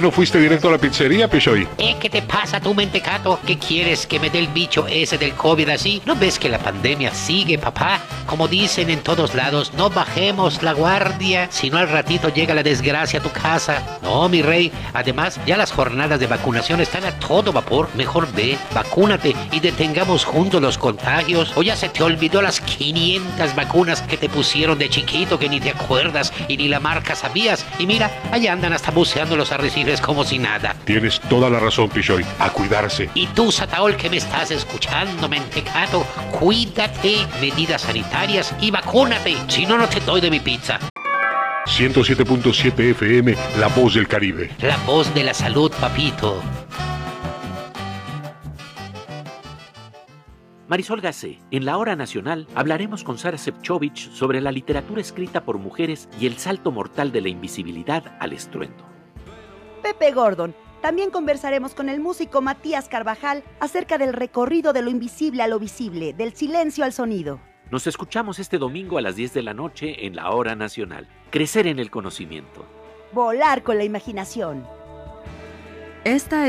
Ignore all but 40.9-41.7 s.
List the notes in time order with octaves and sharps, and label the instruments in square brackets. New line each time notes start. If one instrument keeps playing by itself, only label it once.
[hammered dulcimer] D6
C#5
G5
E5
D#5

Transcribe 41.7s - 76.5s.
107.7 FM, La Voz del Caribe. La voz de la salud, papito. Marisol Gacé, en la Hora Nacional hablaremos con Sara Sepchovich sobre la literatura escrita por mujeres y el salto mortal de la invisibilidad al estruendo. Pepe Gordon. También conversaremos con el músico Matías Carvajal acerca del recorrido de lo invisible a lo visible, del silencio al sonido. Nos escuchamos este domingo a las 10 de la noche en la Hora Nacional. Crecer en el conocimiento. Volar con la imaginación. Esta